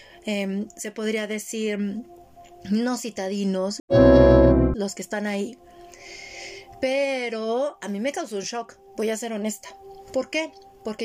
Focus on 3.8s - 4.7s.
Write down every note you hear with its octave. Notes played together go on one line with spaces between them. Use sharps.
C2 B2 E3 C4 E4 C#5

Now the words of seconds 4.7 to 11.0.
los que están ahí. Pero a mí me causó un shock, voy a ser honesta. ¿Por qué? Porque